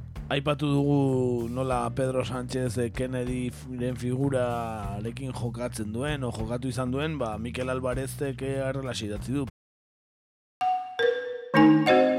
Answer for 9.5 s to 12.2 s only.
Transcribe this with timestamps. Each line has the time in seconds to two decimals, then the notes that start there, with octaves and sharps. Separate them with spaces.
10.61 F#5
10.99 A#4 B4
11.54 D#3 A3 D4 D#4 A#4 G#5
11.86 C4 F#4 C5 D#5 F#5